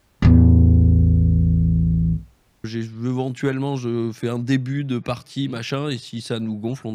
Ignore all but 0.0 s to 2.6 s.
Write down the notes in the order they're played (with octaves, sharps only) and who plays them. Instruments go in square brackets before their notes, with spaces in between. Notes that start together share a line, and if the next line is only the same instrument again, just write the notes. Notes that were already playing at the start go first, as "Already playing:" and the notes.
[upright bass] A1 E2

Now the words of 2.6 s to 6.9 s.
J'ai- Éventuellement, je fais un début de partie, machin, et si ça nous gonfle, on